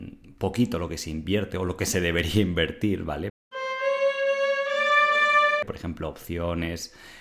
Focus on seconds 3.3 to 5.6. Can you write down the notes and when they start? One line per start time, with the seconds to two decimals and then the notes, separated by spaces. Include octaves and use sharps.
3.53 C5
3.82 C#5
4.25 C#5
4.69 D5
5.12 D5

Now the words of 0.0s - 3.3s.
poquito lo que se invierte o lo que se debería invertir, ¿vale?